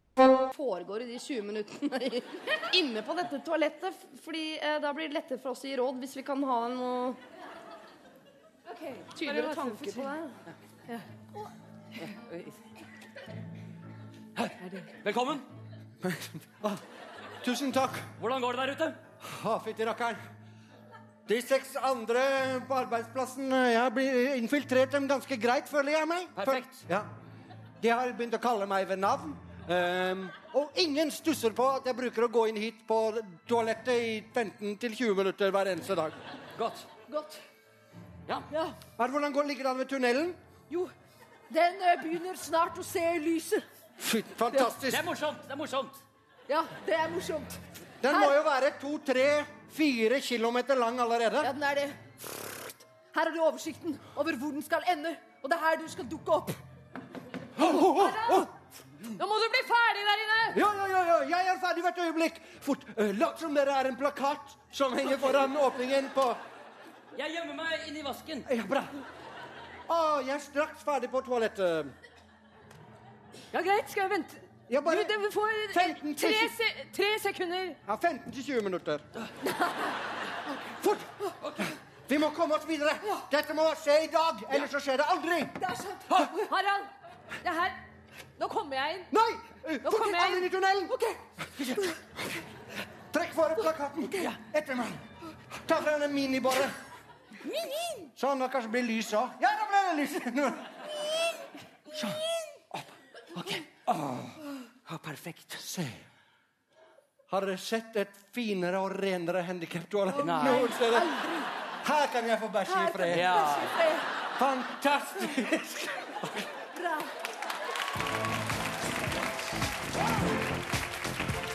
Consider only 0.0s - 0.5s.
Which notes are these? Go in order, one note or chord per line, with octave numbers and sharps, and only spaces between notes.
C4